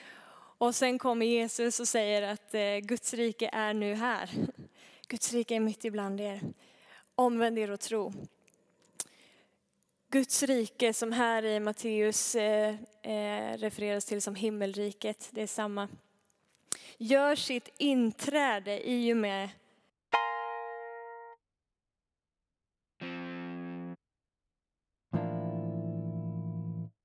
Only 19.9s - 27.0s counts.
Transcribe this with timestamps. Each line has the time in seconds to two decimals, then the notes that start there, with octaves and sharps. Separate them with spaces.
20.13 A#4 F5 G#5 A#5 C6
23.01 F3 C4
25.13 A2 E3 F3 A#3 D4 E4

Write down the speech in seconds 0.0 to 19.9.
Och sen kommer Jesus och säger att eh, Guds rike är nu här. Guds rike är mitt ibland er. Omvänd er och tro. Guds rike som här i Matteus eh, eh, refereras till som himmelriket, det är samma. Gör sitt inträde i och med